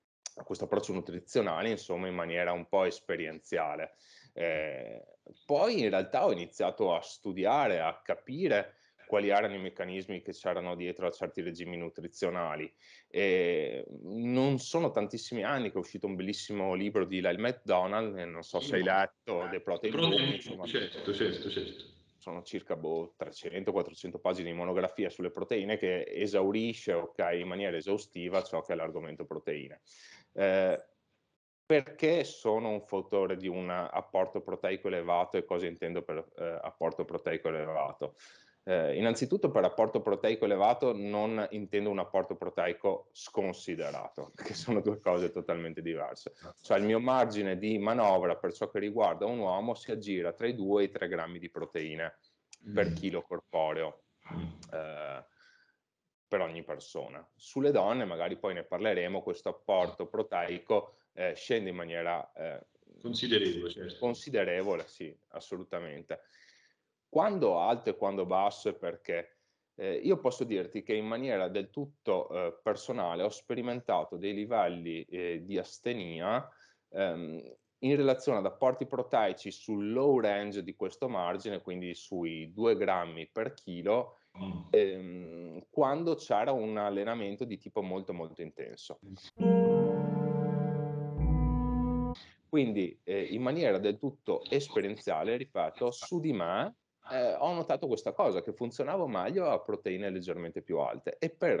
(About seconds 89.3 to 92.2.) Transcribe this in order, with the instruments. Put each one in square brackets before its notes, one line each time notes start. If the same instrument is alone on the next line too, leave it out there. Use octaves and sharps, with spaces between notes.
[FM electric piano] F#3 G#3 A#4 [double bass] A#3
[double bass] D3
[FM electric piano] A#1 D#3 [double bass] B3